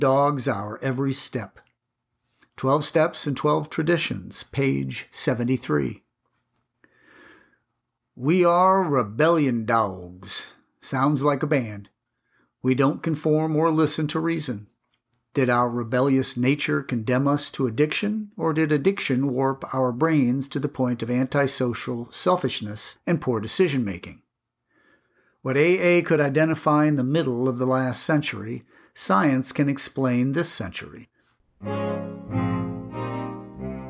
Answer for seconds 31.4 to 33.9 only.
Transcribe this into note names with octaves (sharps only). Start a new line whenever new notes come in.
G#2 F3 G#3 C#4
A#1 G#2 F3 G#3 C4
A#2 G3 C4 D#4
C2 C3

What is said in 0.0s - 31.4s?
dogs our every step. 12 Steps and 12 Traditions, page 73. We are rebellion dogs. Sounds like a band. We don't conform or listen to reason. Did our rebellious nature condemn us to addiction, or did addiction warp our brains to the point of antisocial selfishness and poor decision making? What AA could identify in the middle of the last century, science can explain this century.